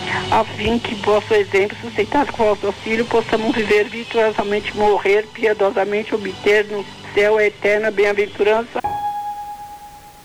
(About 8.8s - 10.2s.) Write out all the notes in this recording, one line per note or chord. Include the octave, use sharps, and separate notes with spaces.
G#5